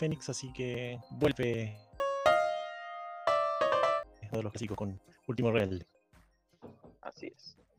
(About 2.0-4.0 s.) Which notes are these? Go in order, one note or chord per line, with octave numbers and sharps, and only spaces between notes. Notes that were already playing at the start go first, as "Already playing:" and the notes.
Already playing: C#5
D#5 F5
D5 E5
C#5 D#5
C5 D5
D5 E5